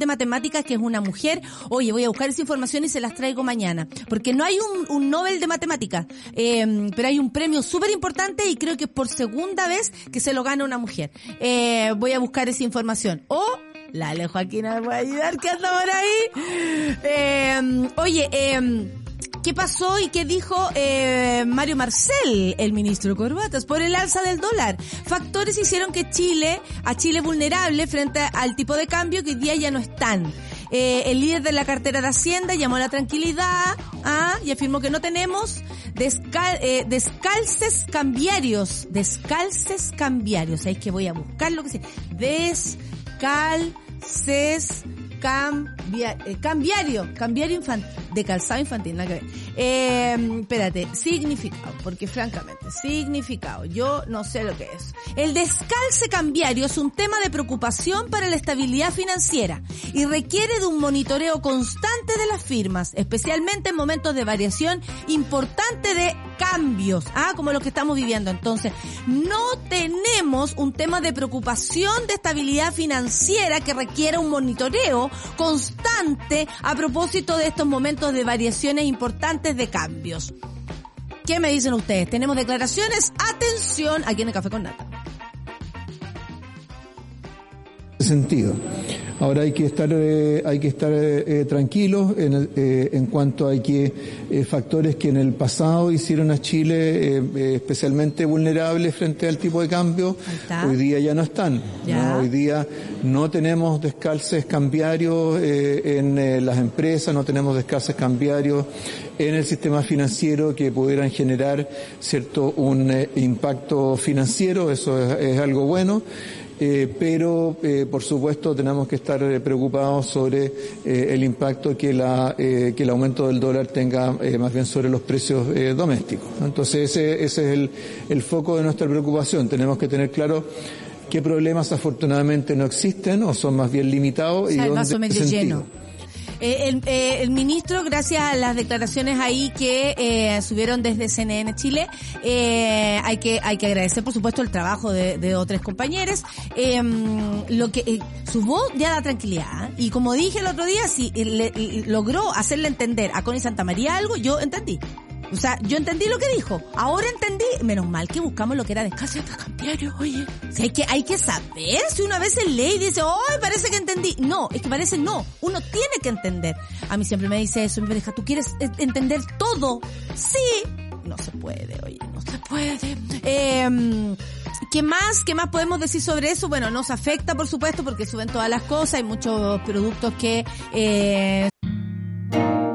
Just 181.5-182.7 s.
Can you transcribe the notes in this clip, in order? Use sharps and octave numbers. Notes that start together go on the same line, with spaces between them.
G#2 F3 G#3
A#2 A#3 D4 D#4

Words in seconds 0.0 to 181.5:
de Matemáticas, que es una mujer? Oye, voy a buscar esa información y se las traigo mañana, porque no hay un, un Nobel de Matemáticas, eh, pero hay un premio súper importante y creo que por segunda vez que se lo gana una mujer. Eh, voy a buscar esa información. O la Ale Joaquina me puede ayudar, que anda por ahí. Eh, oye, eh, ¿qué pasó y qué dijo eh, Mario Marcel, el ministro Corbatas, por el alza del dólar? Factores hicieron que Chile, a Chile vulnerable frente al tipo de cambio que hoy día ya no están. Eh, el líder de la cartera de Hacienda llamó a la tranquilidad ¿ah? y afirmó que no tenemos descal, eh, descalces cambiarios. Descalces cambiarios. Es que voy a buscar lo que sea. Descal CES eh, cambiario, cambiario infantil, de calzado infantil, nada que ver. Eh, espérate, significado, porque francamente, significado, yo no sé lo que es. El descalce cambiario es un tema de preocupación para la estabilidad financiera y requiere de un monitoreo constante de las firmas, especialmente en momentos de variación importante de cambios, ah, como lo que estamos viviendo. Entonces, no tenemos un tema de preocupación de estabilidad financiera que requiera un monitoreo constante a propósito de estos momentos de variaciones importantes de cambios. ¿Qué me dicen ustedes? Tenemos declaraciones. Atención aquí en el Café con Nata. sentido. Ahora hay que estar, eh, hay que estar eh, tranquilos en, el, eh, en cuanto a que eh, factores que en el pasado hicieron a Chile eh, especialmente vulnerable frente al tipo de cambio, hoy día ya no están. ¿no? Hoy día no tenemos descalces cambiarios en las empresas, no tenemos descalces cambiarios en el sistema financiero que pudieran generar cierto un impacto financiero, eso es, es algo bueno. Eh, pero eh, por supuesto tenemos que estar preocupados sobre eh, el impacto que la que el aumento del dólar tenga más bien sobre los precios domésticos. Entonces ese, ese es el, el foco de nuestra preocupación. Tenemos que tener claro qué problemas afortunadamente no existen o son más bien limitados o sea, y dónde. Eh, el, eh, el, ministro, gracias a las declaraciones ahí que eh, subieron desde CNN Chile, eh, hay que hay que agradecer, por supuesto, el trabajo de, otros compañeros. Em, lo que eh, su voz ya da tranquilidad y como dije el otro día, si le, le, logró hacerle entender a Connie Santa María algo, yo entendí. O sea, yo entendí lo que dijo. Ahora entendí. Menos mal que buscamos lo que era descanso de cambiario, oye. Si hay que, hay que saber. Si una vez es ley dice, ¡ay, parece que entendí! No, es que parece no. Uno tiene que entender. A mí siempre me dice eso, me deja, ¿tú quieres entender todo? Sí. No se puede, oye, no se puede. Eh, ¿Qué más? ¿Qué más podemos decir sobre eso? Bueno, nos afecta, por supuesto, porque suben todas las cosas, hay muchos productos que eh,